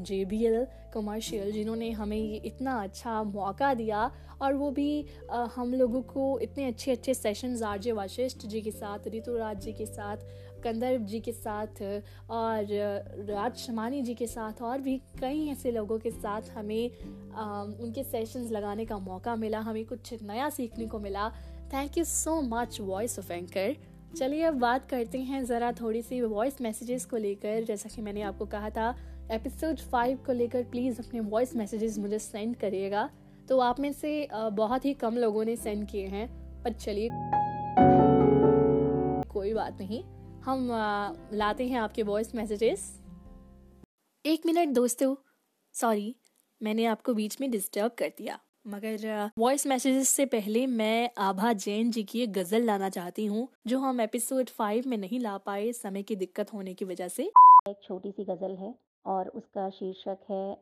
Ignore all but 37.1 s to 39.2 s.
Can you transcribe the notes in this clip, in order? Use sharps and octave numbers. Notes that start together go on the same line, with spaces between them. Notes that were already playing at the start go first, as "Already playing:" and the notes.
Already playing: E1 G#5
G#5
D2 C#3 F#3 B3 F#5
A4
G#4
A4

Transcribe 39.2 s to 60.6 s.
कोई बात नहीं। हम लाते हैं आपके वॉइस मैसेजेस एक मिनट दोस्तों सॉरी मैंने आपको बीच में डिस्टर्ब कर दिया। मगर वॉइस मैसेजेस से पहले मैं आभा जैन जी की एक गज़ल लाना चाहती हूँ जो हम एपिसोड फाइव में नहीं ला पाए समय की दिक्कत होने की वजह से। एक छोटी सी गज़ल है और उसका शीर्षक है